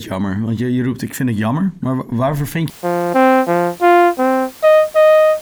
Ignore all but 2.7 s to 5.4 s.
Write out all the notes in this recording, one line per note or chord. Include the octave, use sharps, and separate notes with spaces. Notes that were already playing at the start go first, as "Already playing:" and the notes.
F3
C4
F3
F4
C4
D#5
D#5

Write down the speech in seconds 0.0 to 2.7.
jammer? Want je, je roept, ik vind het jammer. Maar wa- waarvoor vind